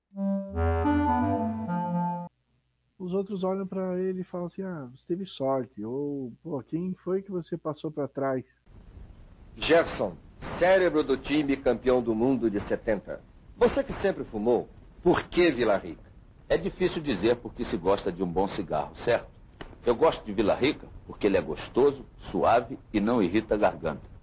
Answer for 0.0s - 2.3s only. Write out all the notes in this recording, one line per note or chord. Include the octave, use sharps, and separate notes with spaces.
G3
E2
D4
B3
G2
A3
F3
F3